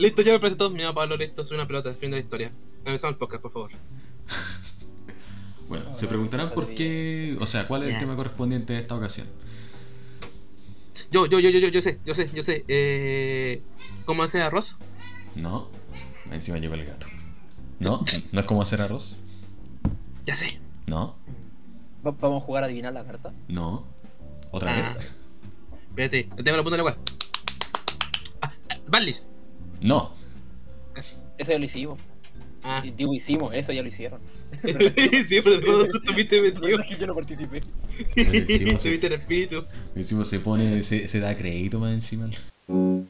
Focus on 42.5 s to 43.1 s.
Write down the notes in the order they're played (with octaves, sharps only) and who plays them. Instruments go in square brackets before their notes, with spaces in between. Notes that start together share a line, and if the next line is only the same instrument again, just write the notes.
[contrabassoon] F#2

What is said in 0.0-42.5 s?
Listo, yo me presento. Llamo Pablo, listo, soy una pelota, fin de la historia. Empezamos el podcast, por favor. Bueno, se preguntarán por qué. O sea, ¿cuál es el Ya. tema correspondiente de esta ocasión? Yo, yo, yo, yo, yo, yo sé, yo sé, yo sé. Eh, ¿Cómo hacer arroz? No. Encima llegó el gato. No, no es como hacer arroz. Ya sé. No, Va- ¿Vamos a jugar a adivinar la carta? no. ¿Otra Ah. vez? Espérate, tengo la punta de la cual. Ah, Barlis. No. Así. Eso ya lo hicimos. Ah. Digo, hicimos, eso ya lo hicieron. sí, pero tú estuviste metido. Es que yo no participé. El espíritu. encima se pone, se, se da crédito más encima.